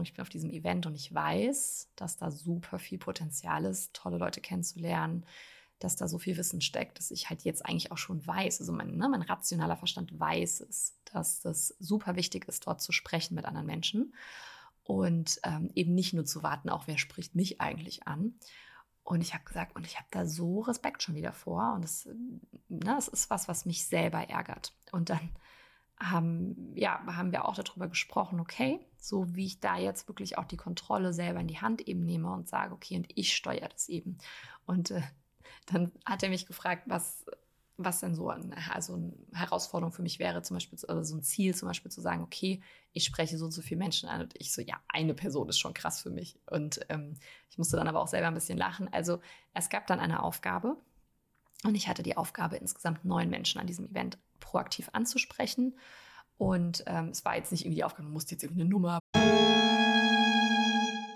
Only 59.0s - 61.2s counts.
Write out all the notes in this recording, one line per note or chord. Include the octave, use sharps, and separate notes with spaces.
A3 A#3 G#5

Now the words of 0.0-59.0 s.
Ich bin auf diesem Event und ich weiß, dass da super viel Potenzial ist, tolle Leute kennenzulernen, dass da so viel Wissen steckt, dass ich halt jetzt eigentlich auch schon weiß, also mein, ne, mein rationaler Verstand weiß es, dass das super wichtig ist, dort zu sprechen mit anderen Menschen und ähm, eben nicht nur zu warten, auch wer spricht mich eigentlich an. Und ich habe gesagt, und ich habe da so Respekt schon wieder vor. Und das, na, das ist was, was mich selber ärgert. Und dann haben, ja, haben wir auch darüber gesprochen, okay, so wie ich da jetzt wirklich auch die Kontrolle selber in die Hand eben nehme und sage, okay, und ich steuere das eben. Und äh, dann hat er mich gefragt, was, was denn so eine, also eine Herausforderung für mich wäre, zum Beispiel, also so ein Ziel zum Beispiel zu sagen, okay, ich spreche so und so viele Menschen an und ich so, ja, eine Person ist schon krass für mich. Und ähm, ich musste dann aber auch selber ein bisschen lachen. Also es gab dann eine Aufgabe und ich hatte die Aufgabe, insgesamt neun Menschen an diesem Event proaktiv anzusprechen. Und ähm, es war jetzt nicht irgendwie die Aufgabe, man musste jetzt irgendwie eine Nummer